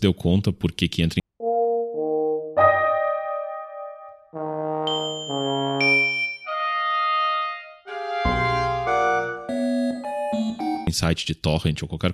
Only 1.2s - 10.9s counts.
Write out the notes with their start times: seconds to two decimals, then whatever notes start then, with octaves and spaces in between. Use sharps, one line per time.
1.42 A#3
1.96 D#3
2.57 D5 D#5 G5 D#6 A#6
4.35 D#3
4.87 G7
5.29 C#3
5.81 D7
6.47 D#5 F5
7.88 G4 G#4 F5
8.25 B1 C6
8.87 A#2 F#5 D6
9.49 B3 C#5 E5
10.04 D5 G#5
10.33 A3 A#3
10.59 D#4 F#5 G5